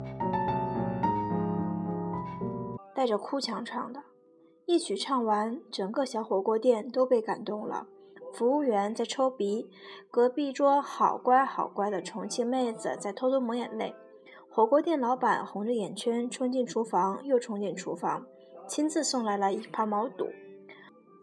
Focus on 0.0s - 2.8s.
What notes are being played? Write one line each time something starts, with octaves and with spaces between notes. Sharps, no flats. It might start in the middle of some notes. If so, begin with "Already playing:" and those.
Already playing: C2
A#2 F#3 A#5
A5
C2 A5
A#2 F#3
G#2 A#5
F3 G#3
G#2
F3 G#3
C2 B5
B2 G3 A#3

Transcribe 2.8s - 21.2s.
带着哭腔唱的。一曲唱完，整个小火锅店都被感动了。服务员在抽鼻，隔壁桌好乖好乖的重庆妹子在偷偷抹眼泪。火锅店老板红着眼圈冲进厨房，又冲进厨房，亲自送来了一盘毛肚。